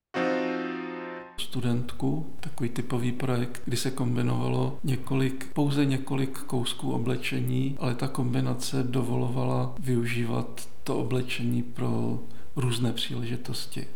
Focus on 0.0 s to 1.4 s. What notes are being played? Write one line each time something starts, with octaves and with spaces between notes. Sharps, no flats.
F3 C4 D#4 F4 F#4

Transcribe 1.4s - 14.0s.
studentku, takový typový projekt, kdy se kombinovalo několik, pouze několik kousků oblečení, ale ta kombinace dovolovala využívat to oblečení pro různé příležitosti.